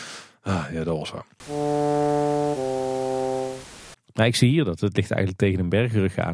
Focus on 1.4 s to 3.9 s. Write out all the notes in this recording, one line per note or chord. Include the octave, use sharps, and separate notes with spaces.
D3
C3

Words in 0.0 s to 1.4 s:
Ah, ja, dat was zo.